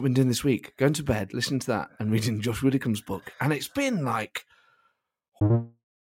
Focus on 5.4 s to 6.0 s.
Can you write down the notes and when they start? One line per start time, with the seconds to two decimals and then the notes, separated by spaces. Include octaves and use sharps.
5.41 G#2
5.50 A#2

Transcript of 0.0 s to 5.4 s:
what we've been doing this week. Going to bed, listening to that, and reading Josh Widdicombe's book. And it's been like